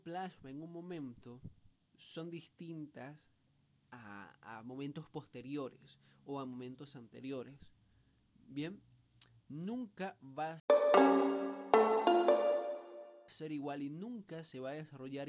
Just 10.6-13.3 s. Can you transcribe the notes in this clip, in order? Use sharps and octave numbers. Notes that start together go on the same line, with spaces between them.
D5
G3 C#4
A3
F4
D5